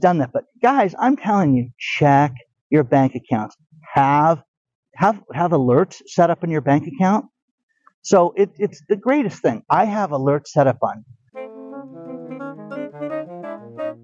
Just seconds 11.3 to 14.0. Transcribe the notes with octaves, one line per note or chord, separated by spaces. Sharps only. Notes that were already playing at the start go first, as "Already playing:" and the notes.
A3 C4
C4
C#3 C#4
E3
B3 C4
D#3
C4
D#3 C#4
G#3
C#4
G#3 C4 D4
D3
D4
D3 C#4 D#4
F3
G#3 D4 E4
A#2
A#2 C#4 D#4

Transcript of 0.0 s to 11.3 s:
done that. But guys, I'm telling you, check your bank accounts. Have have have alerts set up in your bank account. So it, it's the greatest thing. I have alerts set up on